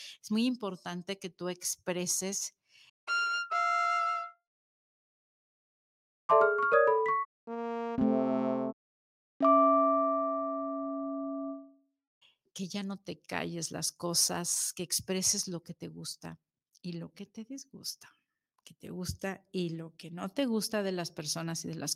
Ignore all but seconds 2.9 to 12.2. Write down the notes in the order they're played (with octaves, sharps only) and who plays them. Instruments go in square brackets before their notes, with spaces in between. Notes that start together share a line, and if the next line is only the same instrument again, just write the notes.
[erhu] F6
[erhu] F5 [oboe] E6
[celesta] A4 D5 E5 A5 C6 D6
G#4 F6
C#6 F6
A#4 C#5 D5 D#6 G#6
A4 B5
C#6 B6
[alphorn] A#3
[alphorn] C3 [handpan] A3 C4
[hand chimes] C#4 E5 D6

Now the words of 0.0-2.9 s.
Es muy importante que tú expreses,